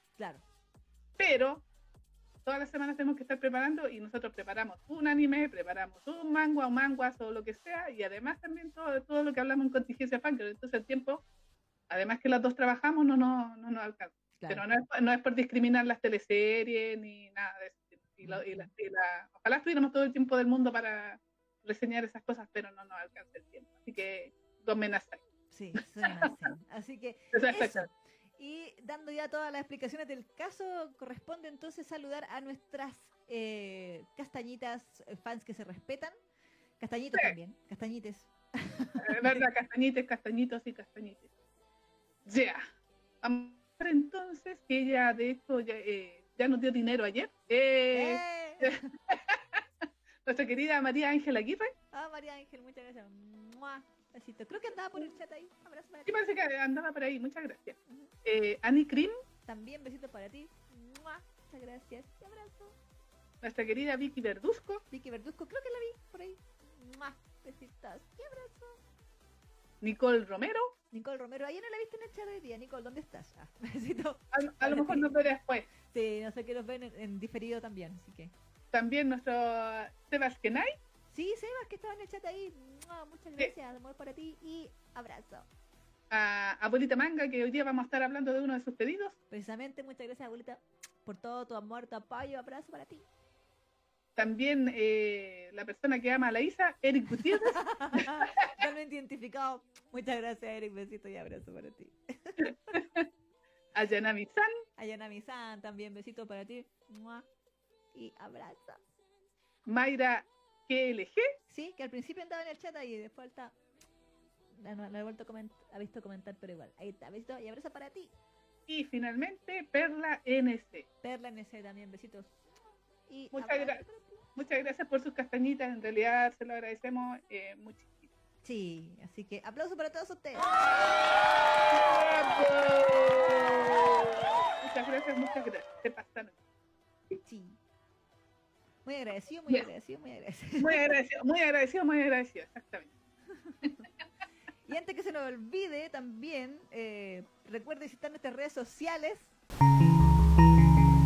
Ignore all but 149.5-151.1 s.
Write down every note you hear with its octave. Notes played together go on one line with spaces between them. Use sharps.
C#3 A#5
E3
C#2
C#2
E3 A#5
C#3
C#3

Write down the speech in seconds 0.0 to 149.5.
claro. pero todas las semanas tenemos que estar preparando y nosotros preparamos un anime, preparamos un manga, un manguas o lo que sea, y además también todo, todo lo que hablamos en contingencia Funker, entonces el tiempo, además que las dos trabajamos, no, no, no nos alcanza. Claro. Pero no es, no es por discriminar las teleseries ni nada de eso. Y la- y la- y la- ojalá tuviéramos todo el tiempo del mundo para reseñar esas cosas, pero no nos alcanza el tiempo. Así que dos menazas. Sí, así. Que eso. Y dando ya todas las explicaciones del caso, corresponde entonces saludar a nuestras eh, castañitas eh, fans que se respetan. Castañitos Sí. también, castañites. ¿Verdad? Castañites, castañitos y castañites. Ver entonces que ella, de hecho, ya, eh, ya nos dio dinero ayer. Eh, ¡Eh! Nuestra querida María Ángela Aguirre. Ah, María Ángel, muchas gracias. ¡Mua! Besito. Creo que andaba por el chat ahí. Abrazo para Sí, parece que andaba por ahí. Muchas gracias. Eh, Annie Krim, También besito para ti. ¡Mua! Muchas gracias. Y abrazo. nuestra querida Vicky Verduzco, Vicky Verduzco, creo que la vi por ahí. ¡Mua! Besitos. Y abrazo. Nicole Romero. Nicole Romero, ayer no la viste en el chat hoy día. Nicole, ¿dónde estás? Ah, besito. A, a lo mejor nos ve después. Sí, no sé que los ven en, en diferido también, así que. También nuestro Sebas Kenai, Sí, Sebas, que estaba en el chat ahí. ¡Mua! Muchas gracias. Amor para ti y abrazo. a Abuelita Manga, que hoy día vamos a estar hablando de uno de sus pedidos. Precisamente, muchas gracias, abuelita, por todo tu amor, tu apoyo. Abrazo para ti. También eh, la persona que ama a la Isa, Eric Gutiérrez. Totalmente identificado. Muchas gracias, Eric. Besito y abrazo para ti. a Yanami San, Ayanami San, también besito para ti. ¡Mua! Y abrazo. Mayra KLG, Sí, que al principio andaba en el chat y después está. No, no, no he vuelto a ha visto comentar, pero igual. Ahí está, besito y abrazo para ti. y finalmente Perla NC. Perla NC también, besitos. Y Muchas ti. Muchas gracias por sus castañitas, en realidad se lo agradecemos eh, muchísimo. Sí, así que aplauso para todos ustedes. Muchas gracias, muchas gracias. Se pasaron. Sí. Muy agradecido, muy agradecido, muy agradecido. Muy agradecido, muy agradecido, muy agradecido, exactamente. Y antes que se nos olvide, también eh, recuerde visitar nuestras redes sociales.